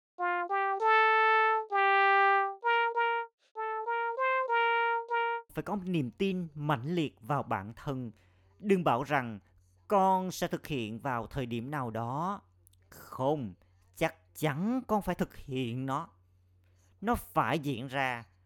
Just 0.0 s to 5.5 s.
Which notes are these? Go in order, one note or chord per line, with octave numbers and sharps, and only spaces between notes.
F4
G4
A4
G4
A#4
A#4
A4
A#4
C5
A#4
A#4